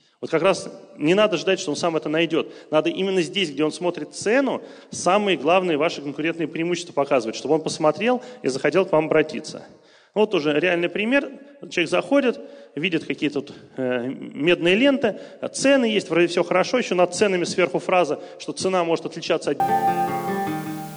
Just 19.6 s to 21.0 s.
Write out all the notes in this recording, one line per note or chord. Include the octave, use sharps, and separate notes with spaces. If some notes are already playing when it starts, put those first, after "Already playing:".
Already playing: C#3 F3 G5
A3
F3
C#3
G3
D#3
D#3